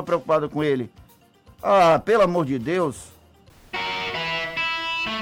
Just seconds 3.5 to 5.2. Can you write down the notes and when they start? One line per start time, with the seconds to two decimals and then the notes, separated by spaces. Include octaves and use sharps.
3.75 F#4 A#4
4.14 E4 B4
4.57 E4
5.07 A3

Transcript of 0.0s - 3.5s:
preocupada com ele. Ah, pelo amor de Deus,